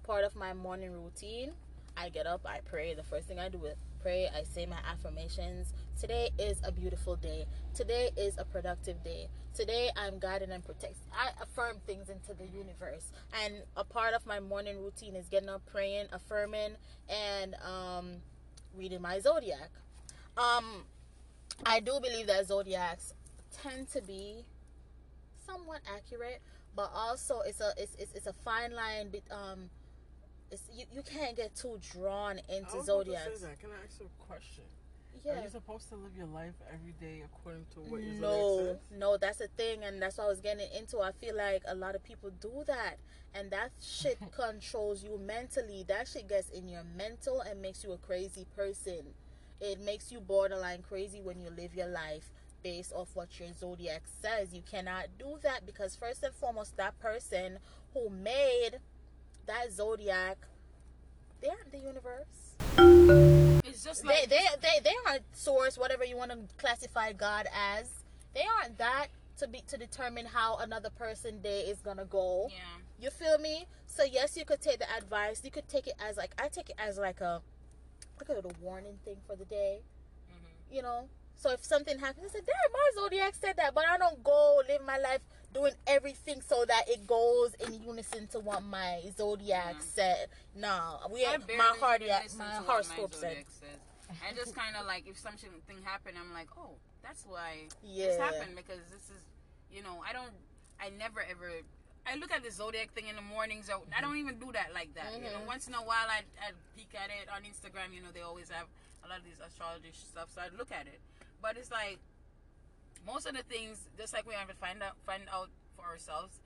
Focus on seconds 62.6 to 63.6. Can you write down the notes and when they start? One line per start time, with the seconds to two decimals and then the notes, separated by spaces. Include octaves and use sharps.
62.78 D#2 F4
63.09 D3